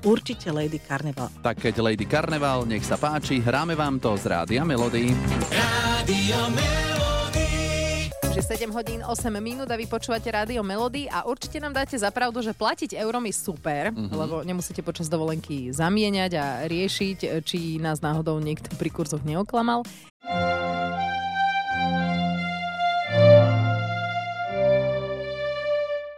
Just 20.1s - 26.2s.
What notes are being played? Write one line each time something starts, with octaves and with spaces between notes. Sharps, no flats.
F2 F3 C4 F5
F5
G5
G5
F2 F3 C4 G5
F5
F5
F5
A2 F3 C4 D5
F5
C2 C3 G3 D5
D5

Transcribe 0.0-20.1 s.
Určite Lady Carnival. Tak keď Lady Carnival, nech sa páči, hráme vám to z Rádia Melody. Rádio Melody. Že 7 hodín 8 minút a vy počúvate rádio Melody a určite nám dáte za pravdu, že platiť eurom je super, mm-hmm. lebo nemusíte počas dovolenky zamieňať a riešiť, či nás náhodou niekto pri kurzoch neoklamal.